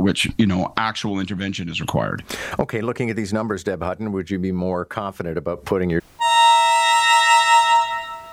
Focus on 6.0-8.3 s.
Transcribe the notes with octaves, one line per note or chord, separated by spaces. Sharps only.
E5 A#5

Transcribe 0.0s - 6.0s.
which, you know, actual intervention is required. Okay, looking at these numbers, Deb Hutton, would you be more confident about putting your